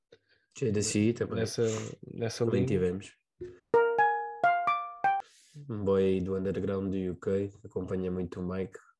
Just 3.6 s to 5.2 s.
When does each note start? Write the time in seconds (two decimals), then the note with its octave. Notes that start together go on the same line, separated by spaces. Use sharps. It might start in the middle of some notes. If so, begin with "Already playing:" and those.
3.74 A#4
3.99 G#5
4.44 F5
4.67 D6
5.04 G5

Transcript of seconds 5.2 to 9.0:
Um boy aí do underground do UK, que acompanha muito o Mike.